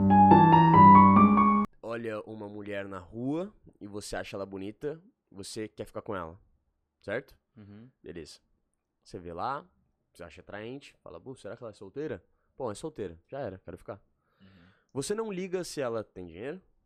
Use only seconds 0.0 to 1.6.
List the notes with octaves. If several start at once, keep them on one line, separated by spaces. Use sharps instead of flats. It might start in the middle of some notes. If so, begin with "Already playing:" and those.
Already playing: G2
G#5
E3 A5
A#5
G2 B5
C#6
G#3 D6
C#6